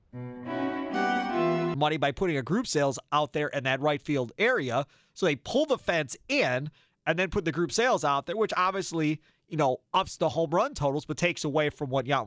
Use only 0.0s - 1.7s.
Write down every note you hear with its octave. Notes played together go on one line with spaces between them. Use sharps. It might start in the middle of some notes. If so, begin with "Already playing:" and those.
B2
C#4 D#4 E4 F#4
G3 A#3 B3 C#4 G4 F#5
E3 B3 F4 E5 E6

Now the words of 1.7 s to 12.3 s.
money by putting a group sales out there in that right field area. So they pull the fence in and then put the group sales out there, which obviously, you know, ups the home run totals, but takes away from what Yount